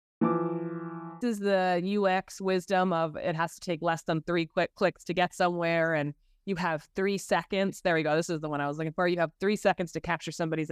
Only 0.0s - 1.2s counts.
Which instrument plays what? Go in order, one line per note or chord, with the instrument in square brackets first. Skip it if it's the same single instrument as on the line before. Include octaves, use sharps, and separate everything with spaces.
[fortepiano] E3 F3 D6